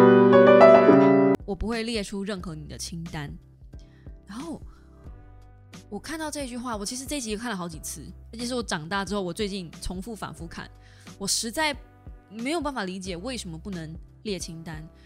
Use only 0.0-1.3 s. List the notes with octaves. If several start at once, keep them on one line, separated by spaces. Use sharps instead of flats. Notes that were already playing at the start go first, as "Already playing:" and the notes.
Already playing: B2 G3 B4
C#5
D5
E5
E5
C#3 G3